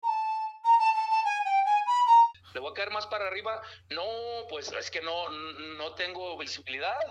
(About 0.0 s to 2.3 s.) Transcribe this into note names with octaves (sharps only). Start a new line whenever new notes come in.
A#5
A5
A#5
A5
A5
A5
G#5
G5
G#5
B5
A#5